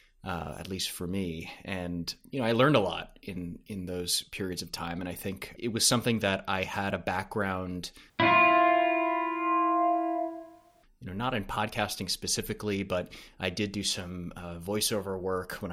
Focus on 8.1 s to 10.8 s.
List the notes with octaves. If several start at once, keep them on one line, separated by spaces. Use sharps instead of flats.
E4 F4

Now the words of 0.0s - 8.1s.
uh, at least for me. And you know, I learned a lot in in those periods of time, and I think it was something that I had a background